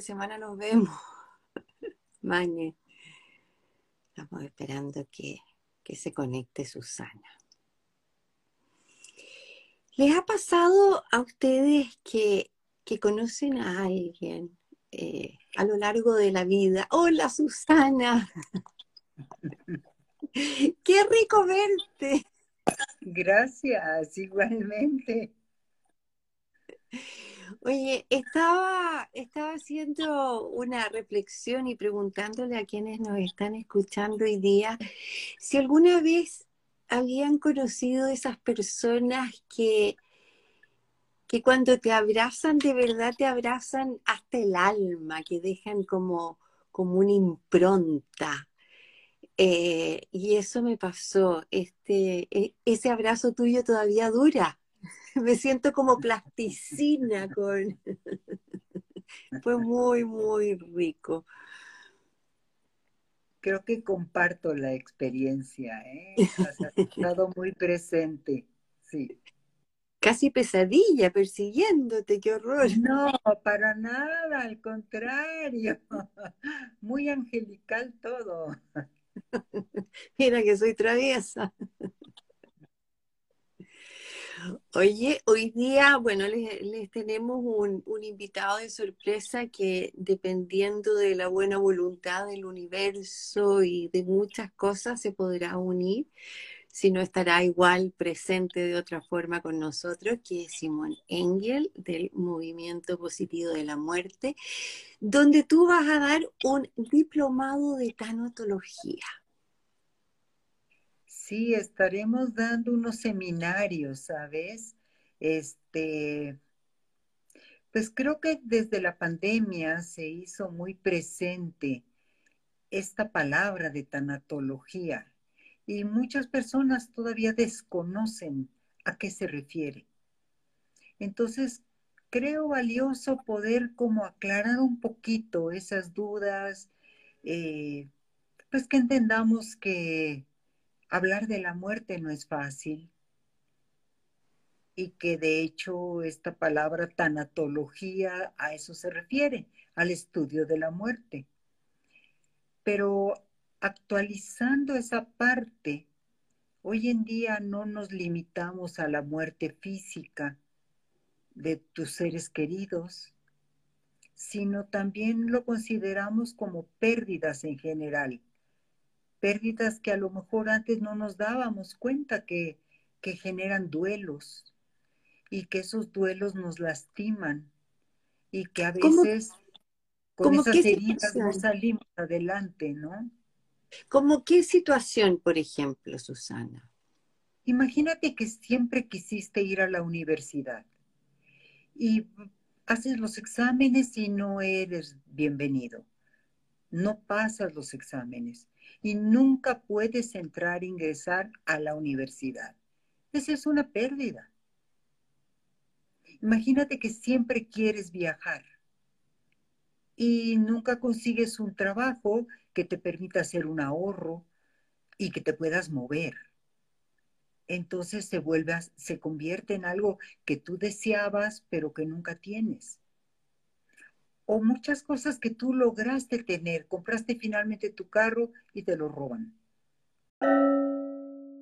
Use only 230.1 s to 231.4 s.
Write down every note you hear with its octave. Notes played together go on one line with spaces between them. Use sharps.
C#4 C5 C#5 E5 F5 E6